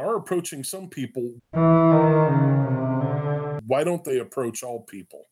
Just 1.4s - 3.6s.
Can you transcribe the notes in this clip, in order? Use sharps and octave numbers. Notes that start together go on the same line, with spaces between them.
E3
D#3
C#3
C3
D3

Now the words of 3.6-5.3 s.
why don't they approach all people?